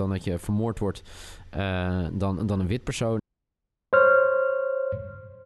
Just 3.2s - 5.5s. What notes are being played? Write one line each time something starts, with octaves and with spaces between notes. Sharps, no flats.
C5 C#5 F6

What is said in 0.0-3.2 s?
dan dat je vermoord wordt uh, dan, dan een wit persoon.